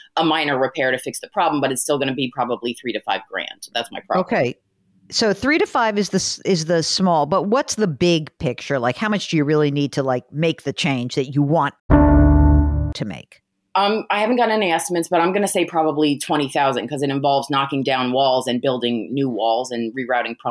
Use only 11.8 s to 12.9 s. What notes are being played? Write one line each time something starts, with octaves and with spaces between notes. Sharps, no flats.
G#1 D2 B2 D4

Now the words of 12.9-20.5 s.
to make? Um, I haven't gotten any estimates, but I'm going to say probably 20,000 because it involves knocking down walls and building new walls and rerouting